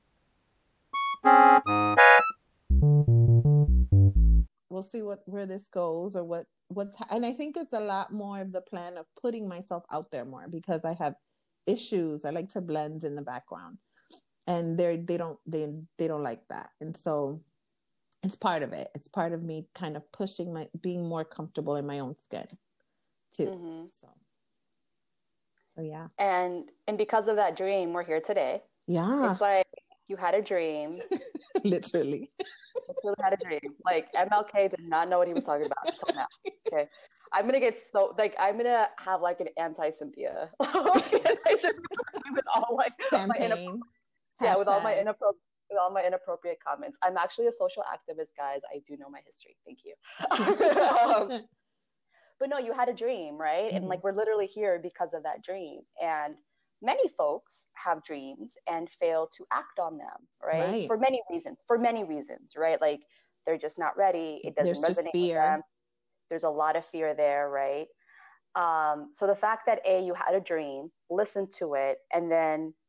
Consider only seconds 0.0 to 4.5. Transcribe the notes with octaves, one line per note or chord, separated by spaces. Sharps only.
C#6
C4 C#4 G#4
G#2 D#6
B4 C#5 D#5 F5 G#5
E6
C2
D3
A#2
A#2
D3
B1
G2
A1